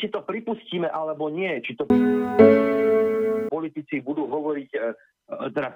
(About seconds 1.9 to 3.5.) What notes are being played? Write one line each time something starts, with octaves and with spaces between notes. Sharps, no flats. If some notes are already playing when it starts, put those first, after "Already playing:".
Already playing: G#3 B3
A3 C#4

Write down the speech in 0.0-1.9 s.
si to pripustíme alebo nie, či to